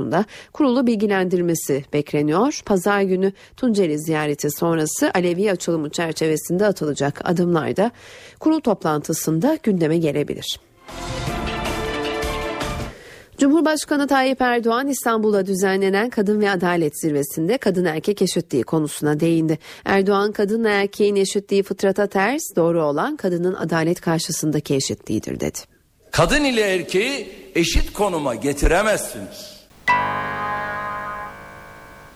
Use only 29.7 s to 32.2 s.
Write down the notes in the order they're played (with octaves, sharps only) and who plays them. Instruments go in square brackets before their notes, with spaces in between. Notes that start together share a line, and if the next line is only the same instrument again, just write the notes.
[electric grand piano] G1 [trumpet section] G#3 [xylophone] B5 B6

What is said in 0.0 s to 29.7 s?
konusunda kurulu bilgilendirmesi bekleniyor. Pazar günü Tunceli ziyareti sonrası Alevi açılımı çerçevesinde atılacak adımlar da kurul toplantısında gündeme gelebilir. Cumhurbaşkanı Tayyip Erdoğan İstanbul'da düzenlenen Kadın ve Adalet Zirvesi'nde kadın erkek eşitliği konusuna değindi. Erdoğan kadın ve erkeğin eşitliği fıtrata ters, doğru olan kadının adalet karşısındaki eşitliğidir dedi. Kadın ile erkeği eşit konuma getiremezsiniz.